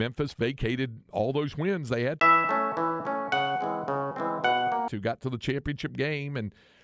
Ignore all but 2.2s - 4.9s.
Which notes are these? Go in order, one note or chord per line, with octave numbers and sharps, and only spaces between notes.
E3 E5
A3 C#4
E3
A3 C#4
C#3 F#5
E3 G#3 C4
C#3
E3 G#3 C4
B2 F#5
A#3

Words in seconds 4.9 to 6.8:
to, got to the championship game and